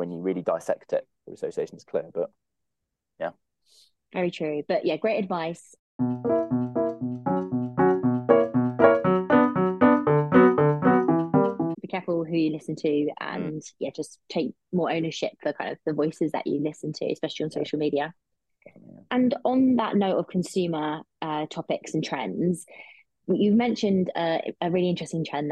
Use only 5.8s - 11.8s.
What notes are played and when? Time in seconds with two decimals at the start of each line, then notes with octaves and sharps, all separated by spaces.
5.99 B2
6.25 A#3 E4
6.51 B2
6.75 A#3 E4
7.01 B2
7.26 F#3 C#4 F#4
7.52 B2
7.78 F#3 C#4 F#4
8.03 B2
8.29 A#3 E4 A#4 C#5
8.54 B2
8.79 A#3 E4 A#4 C#5
9.04 F#3
9.30 B3 D4
9.56 F#3
9.81 B3 D4
10.07 D3
10.32 F#3 B3 F#4
10.58 D3
10.82 F#3 B3 F#4
11.08 E3
11.34 G3 A#3
11.59 E3